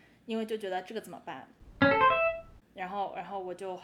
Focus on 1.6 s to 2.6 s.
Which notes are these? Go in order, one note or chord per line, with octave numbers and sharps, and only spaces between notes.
C#4
A4
C5
E5